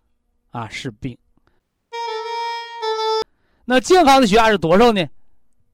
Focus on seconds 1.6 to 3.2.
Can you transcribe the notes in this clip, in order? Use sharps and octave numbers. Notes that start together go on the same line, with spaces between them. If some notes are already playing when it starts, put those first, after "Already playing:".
A#4
A4
A#4
A4
A4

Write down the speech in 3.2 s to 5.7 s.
那健康的血压是多少呢？